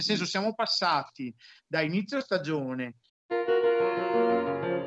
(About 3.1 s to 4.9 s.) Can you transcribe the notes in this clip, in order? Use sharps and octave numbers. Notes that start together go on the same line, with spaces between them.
F4 A#4
F#4 A#4
F4 A#4
F#3
F#3
A#3
F#2
C#3
F3